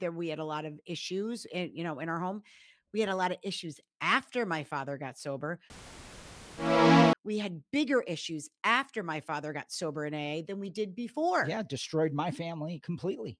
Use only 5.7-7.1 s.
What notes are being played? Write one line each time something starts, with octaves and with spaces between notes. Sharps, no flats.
E3 A#3 C#4 E4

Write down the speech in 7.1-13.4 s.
We had bigger issues after my father got sober in AA than we did before. yeah, destroyed my mm. family completely.